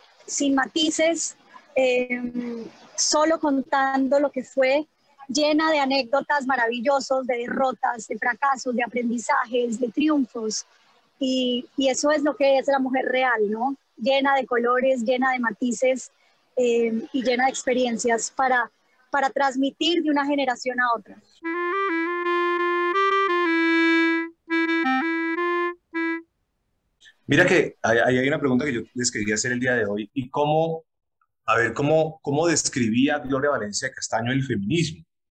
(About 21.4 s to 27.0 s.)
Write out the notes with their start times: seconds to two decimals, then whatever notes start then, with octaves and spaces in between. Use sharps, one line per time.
21.44 E4
21.55 F4
21.72 G4
21.89 E4
22.07 F4
22.25 F4
22.59 F4
22.94 G4
23.11 G4
23.29 F4
23.46 E4
24.50 E4
24.67 E4
24.85 C4
25.02 E4
25.37 F4
25.95 E4